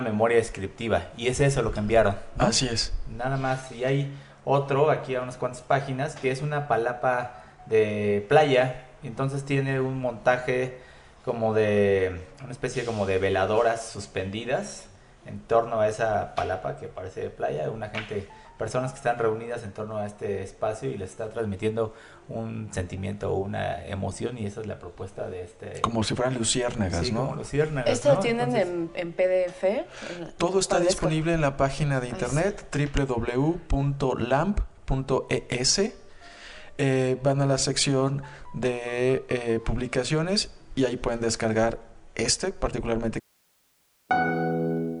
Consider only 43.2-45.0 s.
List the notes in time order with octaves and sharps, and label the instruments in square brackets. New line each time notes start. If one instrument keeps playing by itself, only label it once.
[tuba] E2 [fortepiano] F#5